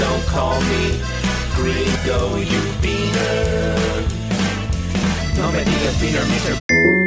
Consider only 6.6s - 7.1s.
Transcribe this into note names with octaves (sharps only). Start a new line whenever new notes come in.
E2 A6 C7
F#3